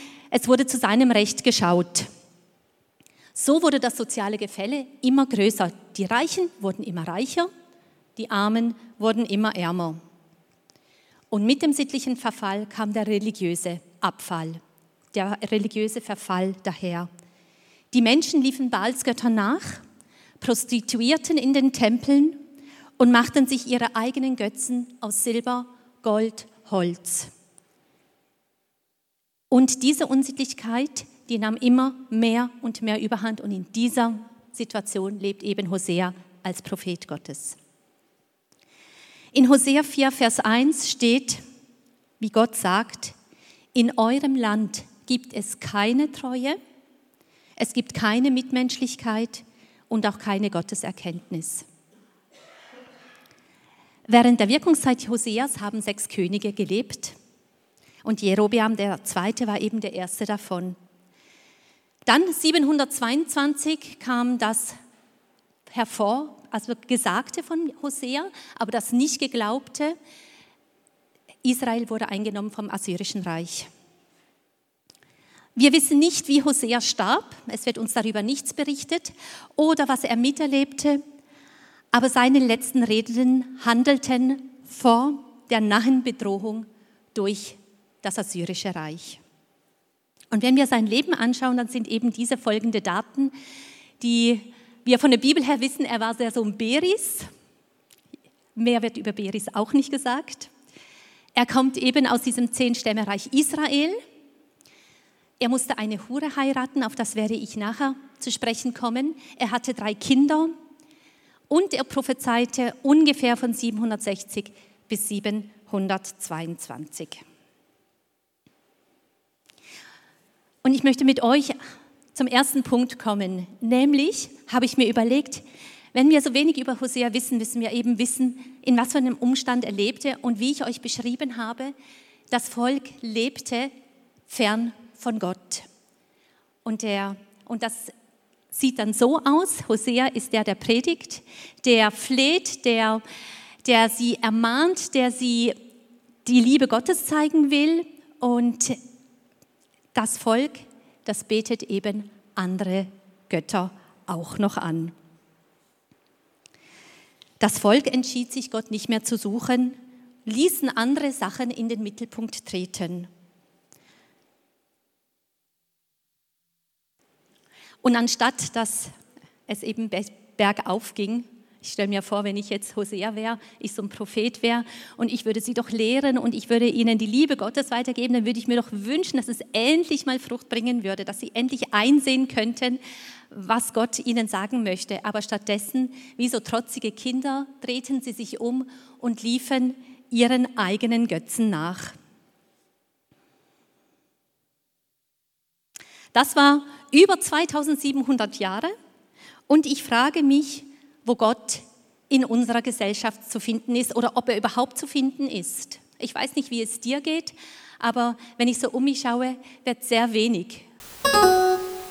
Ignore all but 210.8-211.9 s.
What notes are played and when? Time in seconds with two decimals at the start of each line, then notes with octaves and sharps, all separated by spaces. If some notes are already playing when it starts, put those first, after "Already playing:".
211.05 C#5
211.14 G#4
211.23 F#4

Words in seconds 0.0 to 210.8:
es wurde zu seinem Recht geschaut. So wurde das soziale Gefälle immer größer. Die Reichen wurden immer reicher, die Armen wurden immer ärmer. Und mit dem sittlichen Verfall kam der religiöse Abfall, der religiöse Verfall daher. Die Menschen liefen Baalsgöttern nach, prostituierten in den Tempeln und machten sich ihre eigenen Götzen aus Silber, Gold, Holz. Und diese Unsittlichkeit, die nahm immer mehr und mehr überhand und in dieser Situation lebt eben Hosea als Prophet Gottes. In Hosea 4, Vers 1 steht, wie Gott sagt, in eurem Land gibt es keine Treue, es gibt keine Mitmenschlichkeit und auch keine Gotteserkenntnis. Während der Wirkungszeit Hoseas haben sechs Könige gelebt und Jerobeam der zweite war eben der erste davon. Dann 722 kam das hervor, also Gesagte von Hosea, aber das nicht geglaubte. Israel wurde eingenommen vom Assyrischen Reich. Wir wissen nicht, wie Hosea starb, es wird uns darüber nichts berichtet, oder was er miterlebte aber seine letzten Reden handelten vor der nahen Bedrohung durch das Assyrische Reich. Und wenn wir sein Leben anschauen, dann sind eben diese folgende Daten, die wir von der Bibel her wissen. Er war sehr so ein Beris. Mehr wird über Beris auch nicht gesagt. Er kommt eben aus diesem Zehnstämmereich Israel. Er musste eine Hure heiraten, auf das werde ich nachher zu sprechen kommen. Er hatte drei Kinder und er prophezeite ungefähr von 760 bis 722. Und ich möchte mit euch zum ersten Punkt kommen, nämlich habe ich mir überlegt, wenn wir so wenig über Hosea wissen, müssen wir eben wissen, in was für einem Umstand er lebte und wie ich euch beschrieben habe, das Volk lebte fern von Gott. Und, der, und das sieht dann so aus, Hosea ist der, der predigt, der fleht, der, der sie ermahnt, der sie die Liebe Gottes zeigen will und das Volk, das betet eben andere Götter auch noch an. Das Volk entschied sich, Gott nicht mehr zu suchen, ließen andere Sachen in den Mittelpunkt treten. Und anstatt dass es eben bergauf ging, ich stelle mir vor, wenn ich jetzt Hosea wäre, ich so ein Prophet wäre und ich würde sie doch lehren und ich würde ihnen die Liebe Gottes weitergeben, dann würde ich mir doch wünschen, dass es endlich mal Frucht bringen würde, dass sie endlich einsehen könnten, was Gott ihnen sagen möchte. Aber stattdessen, wie so trotzige Kinder, drehten sie sich um und liefen ihren eigenen Götzen nach. Das war über 2700 Jahre und ich frage mich, wo Gott in unserer Gesellschaft zu finden ist oder ob er überhaupt zu finden ist. Ich weiß nicht, wie es dir geht, aber wenn ich so um mich schaue, wird sehr wenig